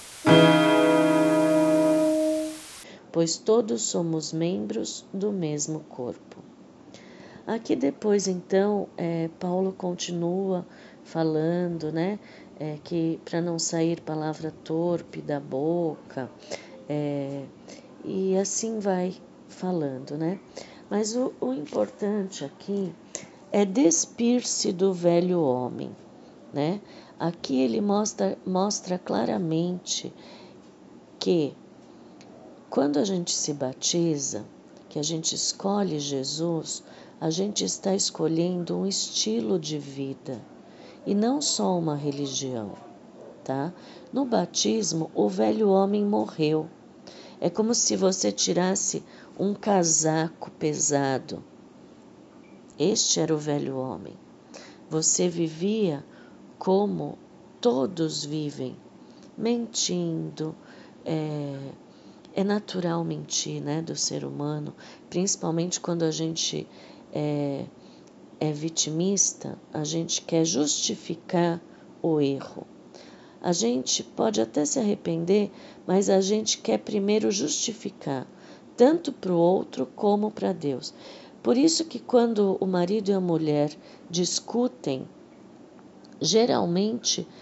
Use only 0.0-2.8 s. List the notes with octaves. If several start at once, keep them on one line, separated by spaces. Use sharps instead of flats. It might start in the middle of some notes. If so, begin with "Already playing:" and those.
C#3 E3 D#4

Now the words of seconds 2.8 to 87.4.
pois todos somos membros do mesmo corpo. Aqui depois, então, é, Paulo continua falando, né, é, que para não sair palavra torpe da boca, é, e assim vai falando, né? Mas o, o importante aqui é despir-se do velho homem, né? Aqui ele mostra, mostra claramente que quando a gente se batiza, que a gente escolhe Jesus, a gente está escolhendo um estilo de vida e não só uma religião, tá? No batismo, o velho homem morreu. É como se você tirasse um casaco pesado. Este era o velho homem. Você vivia como todos vivem, mentindo. É, é natural mentir, né, do ser humano, principalmente quando a gente é, é vitimista, a gente quer justificar o erro. A gente pode até se arrepender, mas a gente quer primeiro justificar, tanto para o outro como para Deus. Por isso que quando o marido e a mulher discutem, geralmente